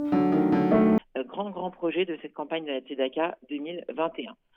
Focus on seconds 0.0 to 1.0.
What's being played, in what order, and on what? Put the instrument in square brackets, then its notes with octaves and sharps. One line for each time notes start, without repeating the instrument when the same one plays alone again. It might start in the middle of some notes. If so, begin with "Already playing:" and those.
Already playing: [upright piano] D4
[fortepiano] D3 [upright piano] F#3
[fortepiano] D#3 [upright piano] A3
[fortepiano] D3 [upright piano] F#3
[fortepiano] D#3 [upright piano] A3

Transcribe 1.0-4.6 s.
Euh, grand, grand projet de cette campagne de la TEDACA 2021.